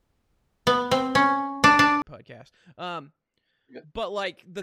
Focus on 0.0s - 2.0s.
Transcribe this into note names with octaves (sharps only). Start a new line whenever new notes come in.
B3
C4
C#4
D4
D4